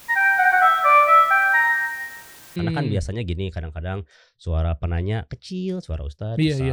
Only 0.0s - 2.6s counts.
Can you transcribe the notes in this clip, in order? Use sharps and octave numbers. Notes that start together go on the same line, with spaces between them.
A#5
G5
F#5
G5
F#5
E5
D5
E5
G5
A#5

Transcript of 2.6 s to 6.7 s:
Karena kan biasanya gini, kadang-kadang suara penanya kecil, suara ustadz Iya, iya.